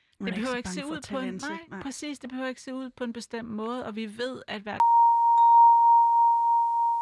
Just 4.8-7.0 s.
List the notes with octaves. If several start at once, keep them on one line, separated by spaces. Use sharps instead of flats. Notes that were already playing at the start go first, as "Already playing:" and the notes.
Already playing: A#5
A#5